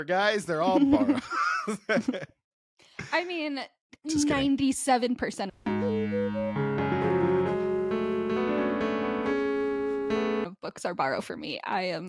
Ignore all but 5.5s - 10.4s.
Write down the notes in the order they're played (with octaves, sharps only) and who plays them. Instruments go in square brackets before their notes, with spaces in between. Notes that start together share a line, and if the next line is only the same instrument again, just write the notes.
[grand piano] G#2 [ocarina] F#4
[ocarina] B4
A4
B4
C#5
[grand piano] C#3 [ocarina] G#4
[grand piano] F#2
F#3
[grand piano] F3 [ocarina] G#4
[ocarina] F#4
[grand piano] F#3 [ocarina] F4
[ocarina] F#4
[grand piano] G#3 [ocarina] F#4
[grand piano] A3
A3
B3
D4
C#4
A3
B3
[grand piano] C#4 [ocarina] G#4
[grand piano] A3
B3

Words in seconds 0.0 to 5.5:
guys. They're all borrowed. I mean 97%